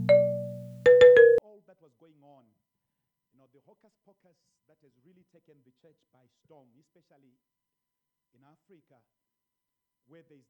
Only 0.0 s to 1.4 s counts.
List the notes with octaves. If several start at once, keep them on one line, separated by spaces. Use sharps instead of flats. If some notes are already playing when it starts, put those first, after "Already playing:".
Already playing: B2 F#3 A#3
D5
B4
B4
A#4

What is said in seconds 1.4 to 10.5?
all that was going on, you know, the hocus pocus that has really taken the church by storm, especially in Africa, where there's